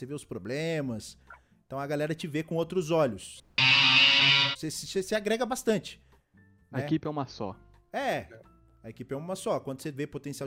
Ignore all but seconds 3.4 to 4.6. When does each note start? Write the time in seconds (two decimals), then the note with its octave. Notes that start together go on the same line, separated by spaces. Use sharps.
3.59 C3
3.71 C#3
3.83 C3
3.96 C#3
4.21 C#3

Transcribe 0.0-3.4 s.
você vê os problemas. Então a galera te vê com outros olhos.